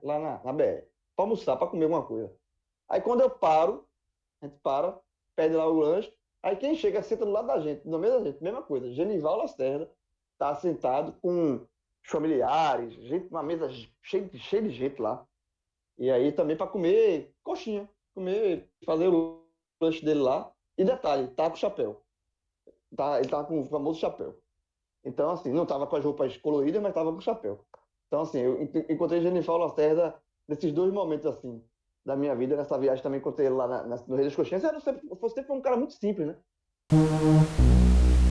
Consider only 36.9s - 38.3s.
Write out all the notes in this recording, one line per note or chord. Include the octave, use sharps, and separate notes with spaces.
D#3
B1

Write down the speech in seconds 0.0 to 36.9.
Lá na, na BR, para almoçar, para comer alguma coisa. Aí quando eu paro, a gente para, pede lá o lanche. Aí quem chega senta do lado da gente, no meio da gente, mesma coisa. Genival Lacerda tá sentado com familiares, gente, uma mesa cheia, cheia de gente lá. E aí também para comer coxinha, comer, fazer o lanche dele lá. E detalhe, tá com chapéu. Tá, ele tava com o famoso chapéu. Então, assim, não tava com as roupas coloridas, mas tava com chapéu. Então, assim, eu en- encontrei Genival Lacerda nesses dois momentos, assim, da minha vida. Nessa viagem também encontrei ele lá na, na, no Rei das Coxinhas. Era sempre, sempre um cara muito simples, né?